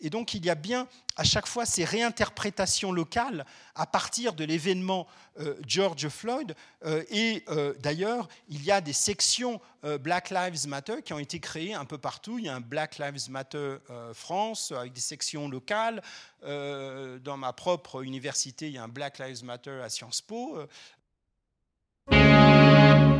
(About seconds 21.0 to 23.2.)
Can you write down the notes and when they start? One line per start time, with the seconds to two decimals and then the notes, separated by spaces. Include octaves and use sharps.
22.12 D2 G#3 C#4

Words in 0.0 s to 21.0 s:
Et donc il y a bien à chaque fois ces réinterprétations locales à partir de l'événement euh, George Floyd. Euh, et d'ailleurs, il y a des sections Black Lives Matter qui ont été créées un peu partout. Il y a un Black Lives Matter France avec des sections locales. dans ma propre université, il y a un Black Lives Matter à Sciences Po.